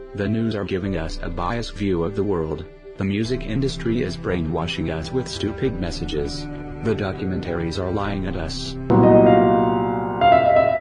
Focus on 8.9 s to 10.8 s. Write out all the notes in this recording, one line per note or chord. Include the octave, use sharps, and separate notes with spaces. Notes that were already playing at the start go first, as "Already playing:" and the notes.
Already playing: C2 A#2 F#3 B3
D#5
F5
F5
E5
D#5
E5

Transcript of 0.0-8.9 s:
The news are giving us a biased view of the world. The music industry is brainwashing us with stupid messages. The documentaries are lying at us.